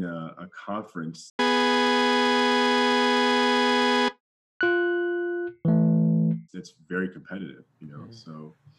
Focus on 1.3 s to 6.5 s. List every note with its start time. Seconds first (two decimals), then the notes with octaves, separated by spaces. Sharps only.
1.39 B3 G#4
4.61 F4 F#6
5.65 E3 A3